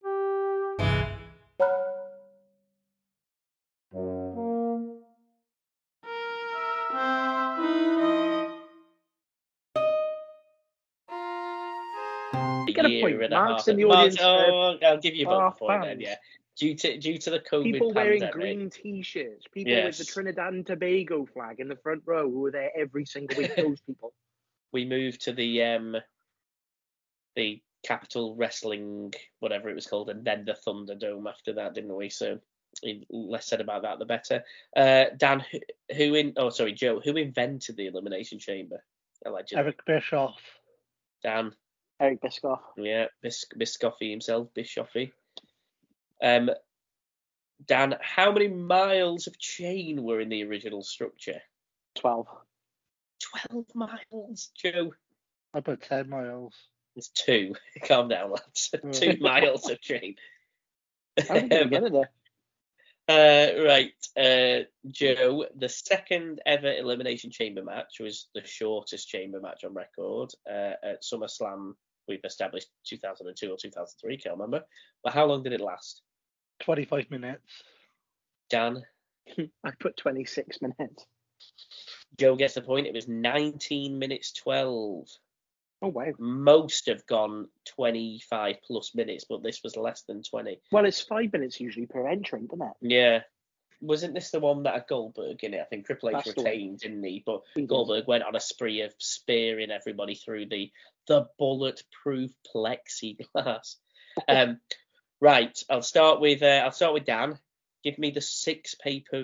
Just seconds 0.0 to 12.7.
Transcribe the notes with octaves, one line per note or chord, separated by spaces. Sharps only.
G4
G1 C2 E3 G#3
C#5 F#5 A#5 B5 F6 F#6
F#2
A#3
A#4
E5
C4 C5
C6
D#4 E4 B4
F3 D#5
D#5
F4 A#5
G#4 C5
C3 C6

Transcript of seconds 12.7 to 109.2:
You get a year point. and Marks a half. Marks in the audience, uh, oh, I'll give you both are the point then. Yeah, due to due to the COVID People wearing pandemic. green T-shirts. People Yes. with the Trinidad and Tobago flag in the front row who were there every single week. Those people. we moved to the um the Capital Wrestling, whatever it was called, and then the Thunderdome after that, didn't we? So less said about that, the better. Uh, Dan, who, who in? Oh, sorry, Joe. Who invented the Elimination Chamber? Allegedly, Eric Bischoff. Dan. Eric Bischoff. Yeah, Bis- Biscoffy himself, Bischoffy. Um, Dan, how many miles of chain were in the original structure? 12. Twelve miles, Joe. I put 10 miles. It's two. Calm down, lads. Two miles of chain. How did we get it there? Uh, right, uh, Joe. The second ever Elimination Chamber match was the shortest chamber match on record uh, at SummerSlam. We've established 2002 or 2003, can't remember. But how long did it last? 25 minutes. Dan, I put 26 minutes. Joe gets the point. It was 19 minutes 12. Oh, wow. Most have gone 25 plus minutes, but this was less than 20. Well, it's five minutes usually per entrant, isn't it? Yeah. Wasn't this the one that had Goldberg in it? I think Triple H That's retained, didn't he? But He did. Goldberg went on a spree of spearing everybody through the the bulletproof plexiglass. um, right, I'll start with uh, I'll start with Dan. Give me the six pay per